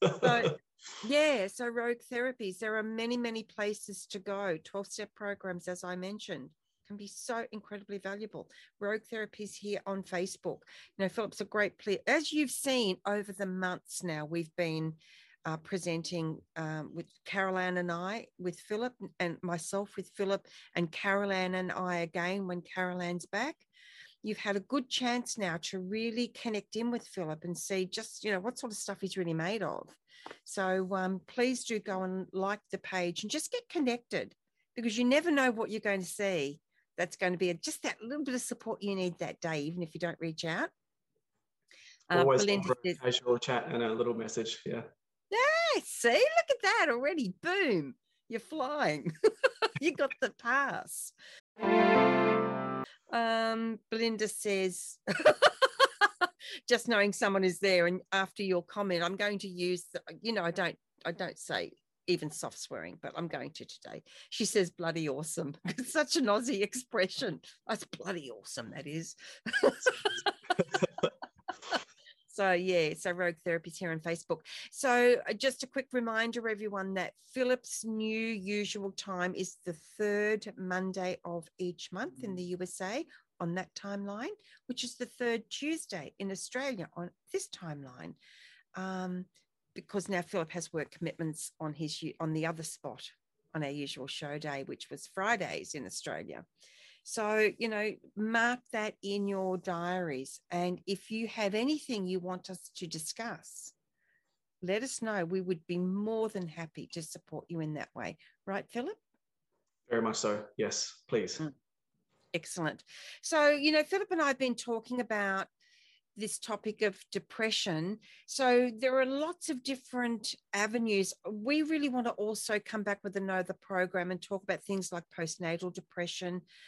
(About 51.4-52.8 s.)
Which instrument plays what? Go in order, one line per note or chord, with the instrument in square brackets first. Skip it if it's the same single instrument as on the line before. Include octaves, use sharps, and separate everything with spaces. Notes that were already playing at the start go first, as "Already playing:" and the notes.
[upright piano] G3 [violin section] A3 F4 A4
[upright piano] G3
C3 C4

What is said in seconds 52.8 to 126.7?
Um, Belinda says, just knowing someone is there, and after your comment, I'm going to use, the, you know, I don't, I don't say even soft swearing, but I'm going to today. She says bloody awesome. It's such an Aussie expression. That's bloody awesome, that is. So, yeah, so Rogue Therapies here on Facebook. So, uh, just a quick reminder, everyone, that Philip's new usual time is the third Monday of each month in the USA on that timeline, which is the third Tuesday in Australia on this timeline. Um, because now Philip has work commitments on his on the other spot on our usual show day, which was Fridays in Australia. So, you know, mark that in your diaries. And if you have anything you want us to discuss, let us know. We would be more than happy to support you in that way. Right, Philip? Very much so. Yes, please. Mm. Excellent. So, you know, Philip and I have been talking about this topic of depression. So there are lots of different avenues. We really want to also come back with another program and talk about things like postnatal depression,